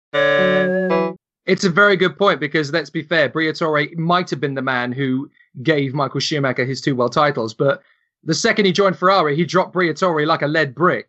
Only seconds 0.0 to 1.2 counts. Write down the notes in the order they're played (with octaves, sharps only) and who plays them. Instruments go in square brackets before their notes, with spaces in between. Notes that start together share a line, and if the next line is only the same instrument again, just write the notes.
[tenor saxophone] D3 [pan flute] C#5
[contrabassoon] F#3
[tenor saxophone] E3